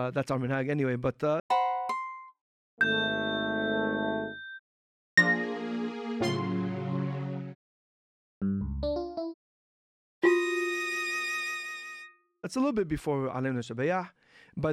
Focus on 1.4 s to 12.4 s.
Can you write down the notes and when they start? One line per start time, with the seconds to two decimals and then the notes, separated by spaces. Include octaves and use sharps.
1.50 C5 F#5 A#5 B5
1.89 C6
2.81 G#1 A3 G6
5.17 F3 A#3 D4 F4 G#4 A#6
6.20 A2 C#3 F#3 F4 C6
8.42 G2
8.61 C#2
8.83 D4
8.96 F4
9.17 E4
10.23 F4 F#4 D#6 A#6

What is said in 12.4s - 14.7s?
it's a little bit before Alenu Leshabeach. By